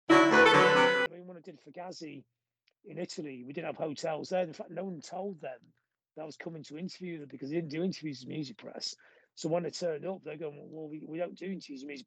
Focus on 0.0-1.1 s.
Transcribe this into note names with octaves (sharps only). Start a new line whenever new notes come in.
D3 F#3 E4
D2 B4
A4
D3 F#3
B4
C3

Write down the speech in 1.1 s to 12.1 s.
I mean, when I did Fugazi in Italy, we didn't have hotels there. In fact, no one told them that I was coming to interview them because they didn't do interviews with music press. So when they turned up, they're going, well, we, we don't do interviews with music